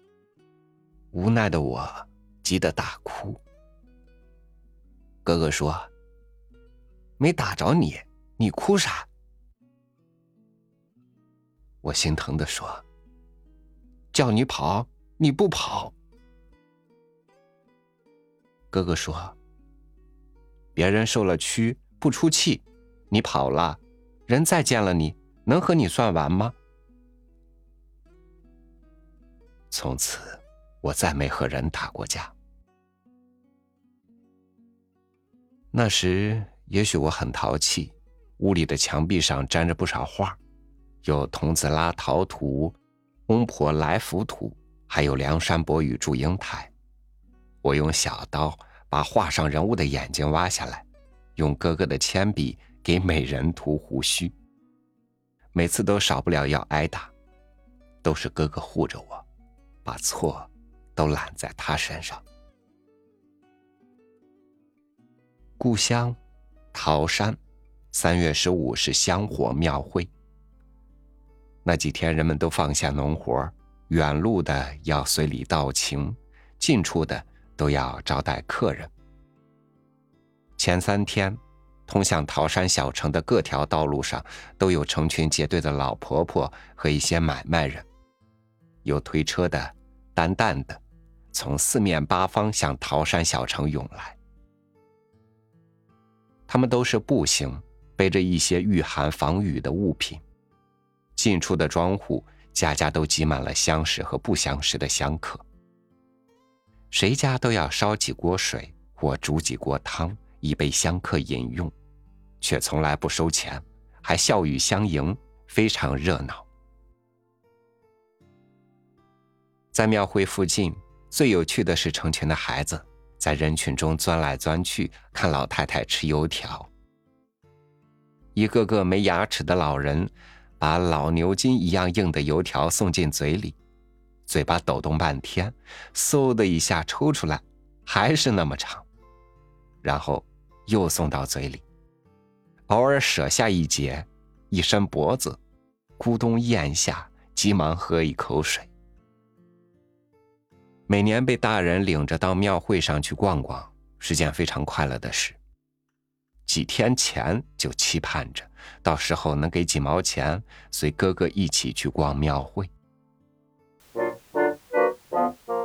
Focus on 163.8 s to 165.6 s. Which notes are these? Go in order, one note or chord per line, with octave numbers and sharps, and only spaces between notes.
A#2 F#3 D4 F4
F#2 D3 F#3 D4 F4
F3 A#3 D4 F#4 B4
D2 D3 F3 B3 F4
F3 A#3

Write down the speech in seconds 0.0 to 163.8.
无奈的我急得大哭。哥哥说：“没打着你，你哭啥？”我心疼的说：“叫你跑，你不跑。”哥哥说：“别人受了屈不出气，你跑了，人再见了你能和你算完吗？”从此，我再没和人打过架。那时，也许我很淘气，屋里的墙壁上粘着不少画，有童子拉陶图、翁婆来福图，还有梁山伯与祝英台。我用小刀把画上人物的眼睛挖下来，用哥哥的铅笔给美人涂胡须。每次都少不了要挨打，都是哥哥护着我。把错都揽在他身上。故乡桃山，三月十五是香火庙会。那几天，人们都放下农活，远路的要随礼道情，近处的都要招待客人。前三天，通向桃山小城的各条道路上，都有成群结队的老婆婆和一些买卖人。有推车的，担担的，从四面八方向桃山小城涌来。他们都是步行，背着一些御寒防雨的物品。近处的庄户，家家都挤满了相识和不相识的香客。谁家都要烧几锅水或煮几锅汤，以备香客饮用，却从来不收钱，还笑语相迎，非常热闹。在庙会附近，最有趣的是成群的孩子在人群中钻来钻去，看老太太吃油条。一个个没牙齿的老人，把老牛筋一样硬的油条送进嘴里，嘴巴抖动半天，嗖的一下抽出来，还是那么长，然后又送到嘴里，偶尔舍下一截，一伸脖子，咕咚咽下，急忙喝一口水。每年被大人领着到庙会上去逛逛，是件非常快乐的事。几天前就期盼着，到时候能给几毛钱，随哥哥一起去逛庙会。